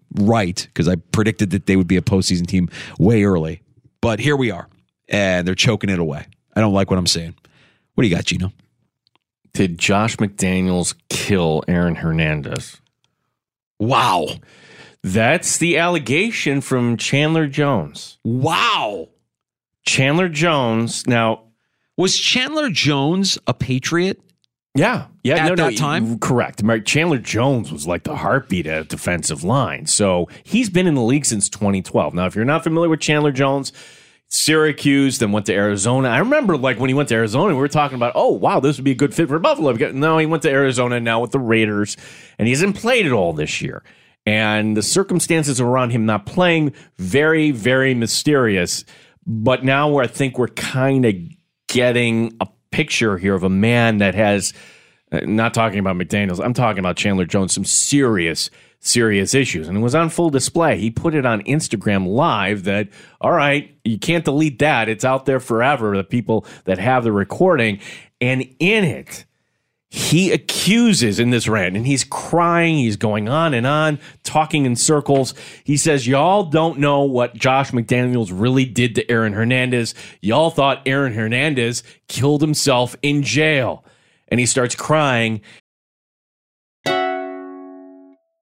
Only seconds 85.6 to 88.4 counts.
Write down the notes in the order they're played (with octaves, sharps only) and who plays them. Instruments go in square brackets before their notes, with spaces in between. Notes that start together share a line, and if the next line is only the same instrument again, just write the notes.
[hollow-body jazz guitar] C#4 F#4 [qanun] E5 F#5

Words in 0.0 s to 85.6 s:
right because I predicted that they would be a postseason team way early. But here we are, and they're choking it away. I don't like what I'm saying. What do you got, Gino? Did Josh McDaniels kill Aaron Hernandez? Wow. That's the allegation from Chandler Jones. Wow. Chandler Jones. Now, was Chandler Jones a Patriot? Yeah, yeah. At no, that no, time? correct. Chandler Jones was like the heartbeat at defensive line. So he's been in the league since 2012. Now, if you're not familiar with Chandler Jones, Syracuse, then went to Arizona. I remember like when he went to Arizona, we were talking about, oh wow, this would be a good fit for Buffalo. No, he went to Arizona now with the Raiders, and he hasn't played at all this year. And the circumstances around him not playing very, very mysterious. But now I think we're kind of getting a picture here of a man that has not talking about McDaniels, I'm talking about Chandler Jones, some serious, serious issues. And it was on full display. He put it on Instagram live that, all right, you can't delete that. It's out there forever, the people that have the recording. And in it, he accuses in this rant and he's crying he's going on and on talking in circles he says y'all don't know what josh mcdaniels really did to aaron hernandez y'all thought aaron hernandez killed himself in jail and he starts crying